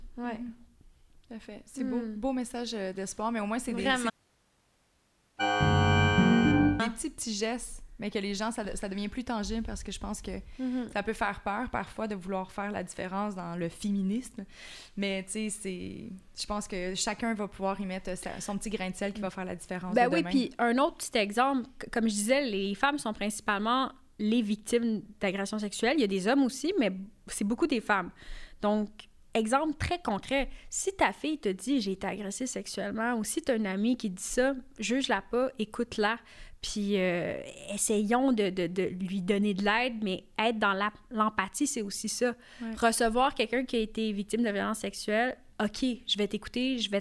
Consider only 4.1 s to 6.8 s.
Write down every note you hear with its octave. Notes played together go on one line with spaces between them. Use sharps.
G#2 G5 F#6
F#1 D2
F#3 A#3
G1 D4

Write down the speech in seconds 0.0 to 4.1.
Ouais. Tout à fait. C'est Mm. beau, beau message euh, d'espoir, mais au moins, c'est des, Vraiment.